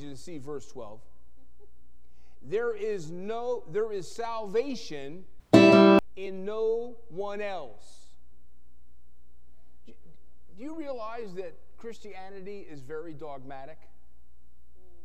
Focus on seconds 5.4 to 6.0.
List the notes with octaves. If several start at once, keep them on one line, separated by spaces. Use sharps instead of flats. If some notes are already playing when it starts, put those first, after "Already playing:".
G3 E4
G3